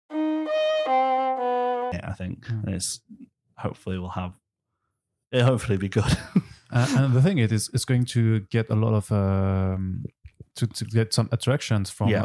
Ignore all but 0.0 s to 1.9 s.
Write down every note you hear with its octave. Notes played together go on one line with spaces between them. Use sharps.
D#4
D#5
C4
B3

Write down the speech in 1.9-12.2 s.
it. I think Mm. And it's hopefully will have it'll hopefully be good. Uh, and the thing it is, it's going to get a lot of um, to, to get some attractions from Yeah.